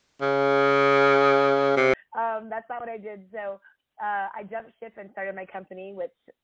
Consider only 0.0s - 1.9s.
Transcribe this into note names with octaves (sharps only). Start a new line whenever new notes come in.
C#3
C3